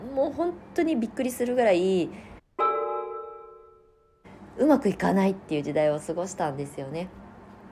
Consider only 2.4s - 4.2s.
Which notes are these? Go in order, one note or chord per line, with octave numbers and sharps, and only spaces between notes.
F#4 A4 A#4 D5 G#5 E6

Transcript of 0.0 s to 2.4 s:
もう本当にびっくりするぐらい